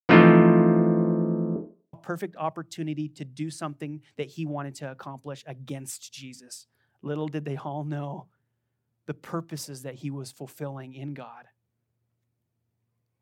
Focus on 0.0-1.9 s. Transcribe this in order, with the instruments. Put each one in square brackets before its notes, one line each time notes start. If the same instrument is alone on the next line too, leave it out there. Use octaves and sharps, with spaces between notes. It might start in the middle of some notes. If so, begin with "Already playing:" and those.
[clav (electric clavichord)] E3 F3 A3 C4 D#4 F4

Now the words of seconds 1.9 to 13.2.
a perfect opportunity to do something that he wanted to accomplish against Jesus. Little did they all know the purposes that he was fulfilling in God.